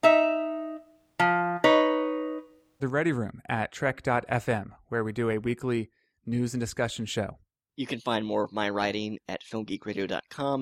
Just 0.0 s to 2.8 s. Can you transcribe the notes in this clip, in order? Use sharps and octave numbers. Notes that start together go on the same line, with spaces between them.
D#4 E5
F3
D#4 B4 C#5